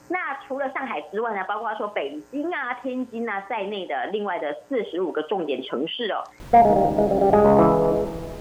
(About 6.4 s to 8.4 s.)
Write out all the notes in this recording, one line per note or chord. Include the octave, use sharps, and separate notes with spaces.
C#2 A#3
G#3
D#3
G3
C#2
E3 G#3
G3
C#3
G3
G1 G#3
C#2
E3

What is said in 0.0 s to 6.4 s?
那除了上海之外呢，包括说北京啊、天津啊在内的另外的四十五个重点城市哦，